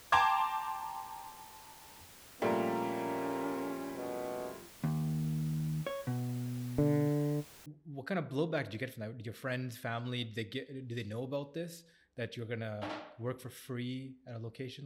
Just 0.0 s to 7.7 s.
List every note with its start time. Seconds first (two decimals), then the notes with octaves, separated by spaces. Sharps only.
0.12 G5 A5 A#5 C6 D6 G#6
2.42 F2 A#2 G3 A3 A#3 C#4 A#5
3.96 B2
4.84 D#2
5.87 C#5
6.07 B2
6.78 D3